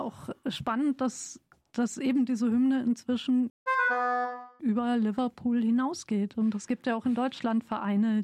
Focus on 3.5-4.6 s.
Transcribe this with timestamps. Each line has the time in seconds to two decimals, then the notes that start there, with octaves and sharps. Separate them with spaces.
3.67 C5
3.78 B4
3.90 B3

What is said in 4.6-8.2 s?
über Liverpool hinausgeht. Und es gibt ja auch in Deutschland Vereine,